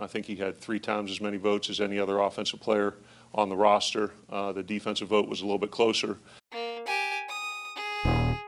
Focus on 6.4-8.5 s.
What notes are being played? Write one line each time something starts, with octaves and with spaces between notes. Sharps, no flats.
A#3
G4 G#5
D#6
G#4
D#1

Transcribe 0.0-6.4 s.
I think he had three times as many votes as any other offensive player on the roster. Uh, the defensive vote was a little bit closer,